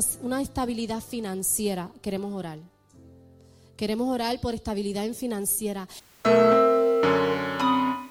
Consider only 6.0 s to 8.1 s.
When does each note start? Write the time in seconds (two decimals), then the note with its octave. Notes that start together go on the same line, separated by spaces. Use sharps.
6.25 B1 B2 A3 A#4 E5
6.51 C4
7.03 F#2 D3 C#4
7.59 C4 B5 D#6